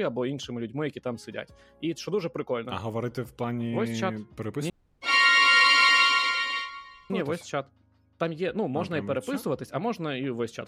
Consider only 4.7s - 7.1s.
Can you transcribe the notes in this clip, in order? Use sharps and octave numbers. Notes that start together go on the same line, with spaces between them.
C6 C#6 F6 A#6 D7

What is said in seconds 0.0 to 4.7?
або іншими людьми, які там сидять. І що дуже прикольно. А говорити в плані Ось чат. Ні,